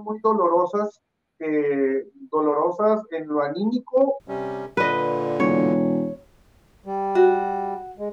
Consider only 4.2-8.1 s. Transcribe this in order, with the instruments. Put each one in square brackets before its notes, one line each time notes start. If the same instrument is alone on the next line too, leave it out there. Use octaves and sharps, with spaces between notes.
[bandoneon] C3 G3 C#4
[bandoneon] A#2 D3 [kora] B4 D#5
[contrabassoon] E1 [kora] C#5
[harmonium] G3
[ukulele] F#4
[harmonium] G#3